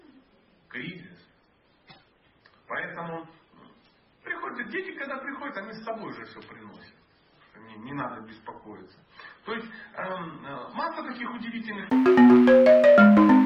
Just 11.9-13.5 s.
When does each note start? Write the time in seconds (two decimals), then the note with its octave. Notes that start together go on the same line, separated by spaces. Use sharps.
11.91 C4
12.06 F#4
12.17 B3
12.30 F#4
12.47 C5
12.66 D#5
12.84 D5
12.98 G#3
13.17 D#4
13.29 C4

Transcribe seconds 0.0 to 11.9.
Кризис. Поэтому приходят дети, когда приходят, они с собой же все приносят. Не, не надо беспокоиться. То есть эм, э, масса таких удивительных